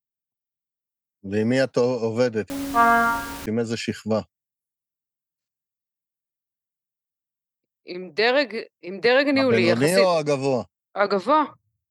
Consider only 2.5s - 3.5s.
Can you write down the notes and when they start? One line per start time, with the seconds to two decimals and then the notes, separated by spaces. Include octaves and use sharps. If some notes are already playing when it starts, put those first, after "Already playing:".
Already playing: C#4
2.75 A#3